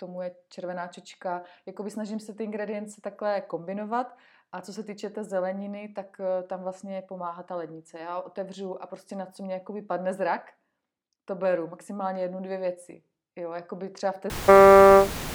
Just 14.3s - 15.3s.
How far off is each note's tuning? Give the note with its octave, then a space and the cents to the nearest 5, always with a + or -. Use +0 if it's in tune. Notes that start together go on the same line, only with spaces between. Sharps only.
G3 -5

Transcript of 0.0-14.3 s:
tomu je červená čočka. Jakoby snažím se ty ingredience takhle kombinovat a co se týče té zeleniny, tak eh, tam vlastně pomáhá ta lednice. Já otevřu a prostě na co mě jakoby padne zrak, to beru. Maximálně jednu, dvě věci. Jo, jakoby třeba v té